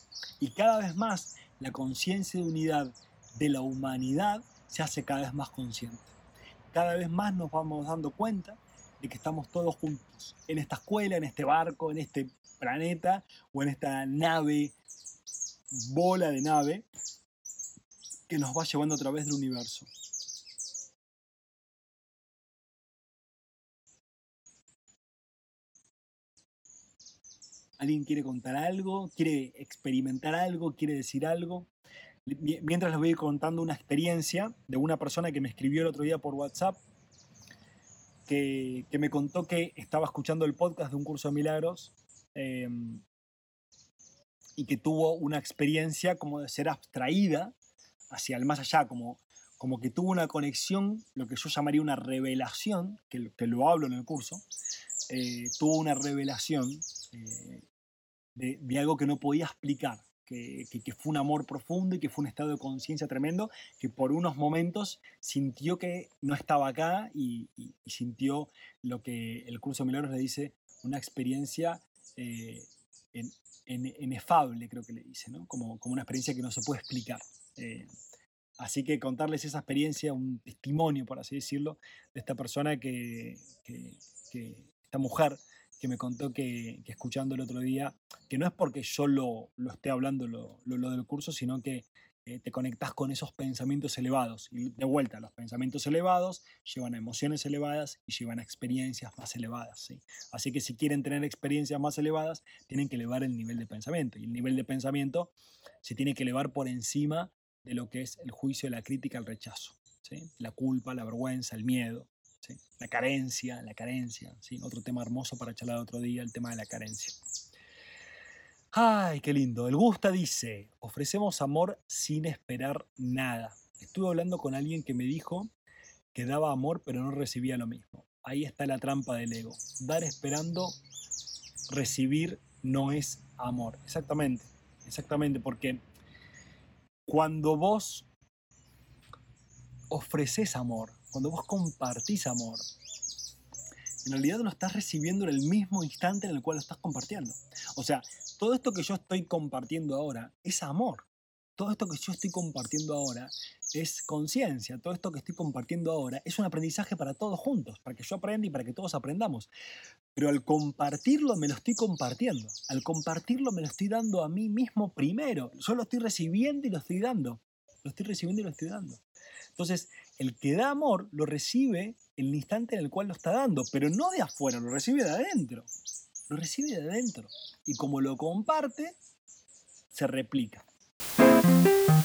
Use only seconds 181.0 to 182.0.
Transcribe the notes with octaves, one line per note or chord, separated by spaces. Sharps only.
A#3 C4 E4 G#4 A4 C5
F3 C4
G4
D#3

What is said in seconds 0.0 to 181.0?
Y cada vez más la conciencia de unidad de la humanidad se hace cada vez más consciente. Cada vez más nos vamos dando cuenta de que estamos todos juntos, en esta escuela, en este barco, en este planeta o en esta nave, bola de nave, que nos va llevando a través del universo. ¿Alguien quiere contar algo? ¿Quiere experimentar algo? ¿Quiere decir algo? Mientras les voy contando una experiencia de una persona que me escribió el otro día por WhatsApp que, me contó que estaba escuchando el podcast de un curso de milagros em, y que tuvo una experiencia como de ser abstraída hacia el más allá, como, como que tuvo una conexión, lo que yo llamaría una revelación, que, lo hablo en el curso, eh, tuvo una revelación eh, de, algo que no podía explicar que, fue un amor profundo y que fue un estado de conciencia tremendo, que por unos momentos sintió que no estaba acá y, sintió lo que el curso de milagros le dice, una experiencia eh, en, inefable, creo que le dice, ¿no? como, como una experiencia que no se puede explicar. Eh, así que contarles esa experiencia, un testimonio, por así decirlo, de esta persona que, que esta mujer que me contó que, escuchando el otro día, que no es porque yo lo, lo esté hablando lo, lo, del curso, sino que eh, te conectas con esos pensamientos elevados. Y de vuelta, los pensamientos elevados llevan a emociones elevadas y llevan a experiencias más elevadas. ¿sí? Así que si quieren tener experiencias más elevadas, tienen que elevar el nivel de pensamiento. Y el nivel de pensamiento se tiene que elevar por encima de lo que es el juicio, la crítica, el rechazo. ¿sí? La culpa, la vergüenza, el miedo. La carencia, la carencia, ¿sí? otro tema hermoso para charlar otro día, el tema de la carencia. Ay, qué lindo. El Gusta dice, ofrecemos amor sin esperar nada. Estuve hablando con alguien que me dijo que daba amor pero no recibía lo mismo. Ahí está la trampa del ego. Dar esperando, recibir no es amor. Exactamente, exactamente, porque cuando vos ofreces amor, cuando vos compartís amor, en realidad lo estás recibiendo en el mismo instante en el cual lo estás compartiendo. O sea, todo esto que yo estoy compartiendo ahora es amor. Todo esto que yo estoy compartiendo ahora es conciencia. Todo esto que estoy compartiendo ahora es un aprendizaje para todos juntos, para que yo aprenda y para que todos aprendamos. Pero al compartirlo me lo estoy compartiendo. Al compartirlo me lo estoy dando a mí mismo primero. Yo lo estoy recibiendo y lo estoy dando. Lo estoy recibiendo y lo estoy dando. Entonces, el que da amor lo recibe en el instante en el cual lo está dando, pero no de afuera, lo recibe de adentro. Lo recibe de adentro. Y como lo comparte, se replica